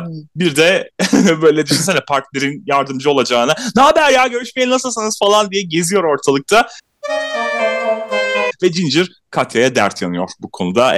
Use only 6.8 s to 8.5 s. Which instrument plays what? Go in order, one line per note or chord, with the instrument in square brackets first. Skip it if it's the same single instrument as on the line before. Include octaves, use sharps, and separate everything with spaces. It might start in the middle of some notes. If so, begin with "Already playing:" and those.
[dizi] D5
[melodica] C#4 [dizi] D#5
[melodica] A#3 [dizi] D5
[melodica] A#3
[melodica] A3 [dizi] C5
[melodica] A#3
A3
[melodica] G#3 [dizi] C5
[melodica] G#3 [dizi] B4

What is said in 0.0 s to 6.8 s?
Hmm. Bir de böyle düşünsene partnerin yardımcı olacağına. Ne haber ya görüşmeyeli nasılsınız falan diye geziyor ortalıkta.